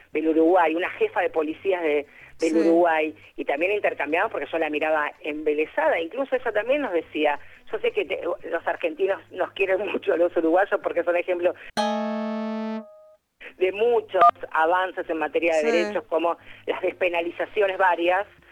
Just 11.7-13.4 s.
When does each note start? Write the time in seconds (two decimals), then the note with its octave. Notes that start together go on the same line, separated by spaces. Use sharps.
11.77 A3 D#5 G#5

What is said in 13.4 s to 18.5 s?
de muchos avances en materia de derechos, como las despenalizaciones varias,